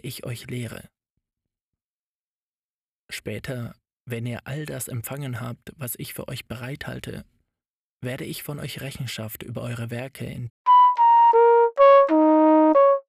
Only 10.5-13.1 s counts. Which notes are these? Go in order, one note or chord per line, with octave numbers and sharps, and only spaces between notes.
B5
A#5
A#4
C#5
D#4
C#5